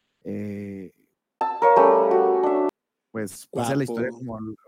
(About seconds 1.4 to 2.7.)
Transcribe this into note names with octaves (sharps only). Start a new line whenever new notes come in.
A5 E6
A#4 C#5 F5
G3 A3 C#4
F#4
D4 E5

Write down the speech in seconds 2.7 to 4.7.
pues pase la historia como,